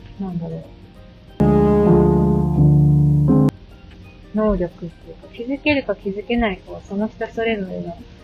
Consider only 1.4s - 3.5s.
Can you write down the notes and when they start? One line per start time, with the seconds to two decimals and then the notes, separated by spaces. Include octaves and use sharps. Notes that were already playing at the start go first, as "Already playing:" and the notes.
Already playing: D2 D3 F3 G#3
1.85 D2 D3 F3
2.56 D2 D3 F3
3.28 D3 G#3 C4